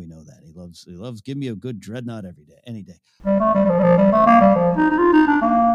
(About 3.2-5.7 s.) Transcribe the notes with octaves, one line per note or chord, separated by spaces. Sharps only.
G3
A3
G3
G3
F3
G3
F3
G3
A3
A#3
G3
F3
D#4
D#4
F4
D#4
D4
A#3